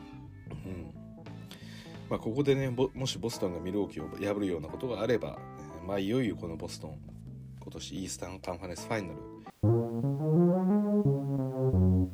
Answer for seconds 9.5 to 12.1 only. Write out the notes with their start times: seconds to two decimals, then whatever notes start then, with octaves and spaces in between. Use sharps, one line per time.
9.63 G#2
9.69 A#2
10.03 C#3
10.20 D#3
10.36 F3
10.53 F#3
10.70 G#3
11.05 C#3
11.38 C3
11.73 F#2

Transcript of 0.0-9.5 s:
うん。まあ、ここでねもしボストンがミルウォーキーを破るようなことがあれば、まあ、いよいよこのボストン今年イースタンカンファレンスファイナル、